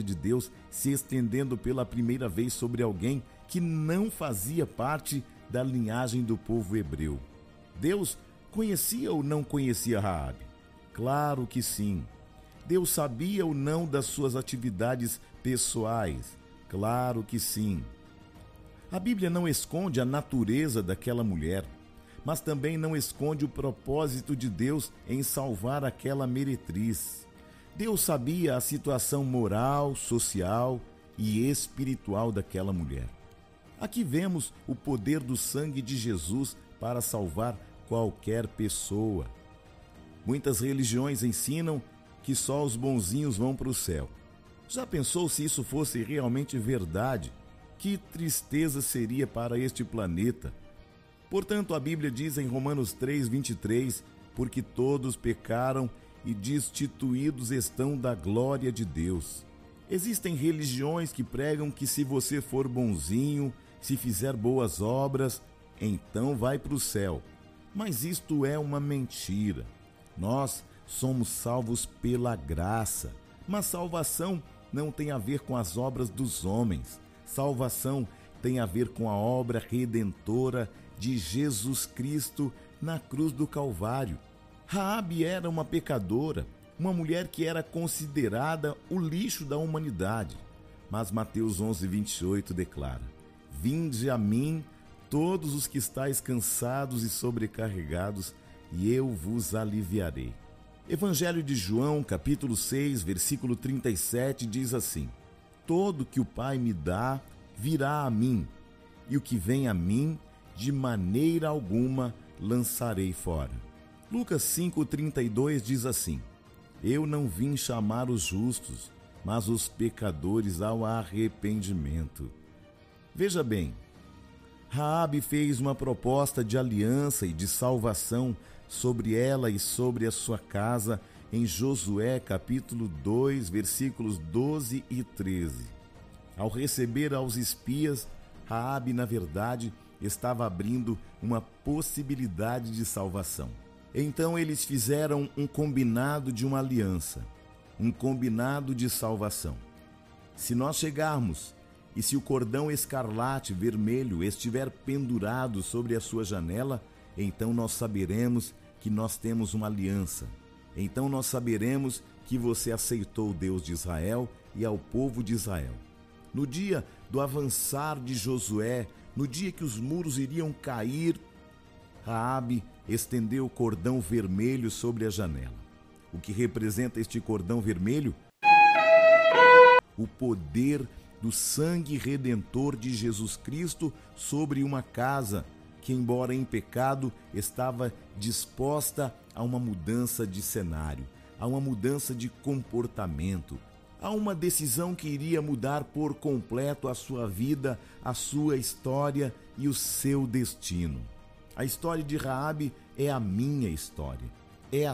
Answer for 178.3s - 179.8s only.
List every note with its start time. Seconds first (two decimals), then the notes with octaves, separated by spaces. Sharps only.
178.44 G#5
178.79 E5
179.35 B4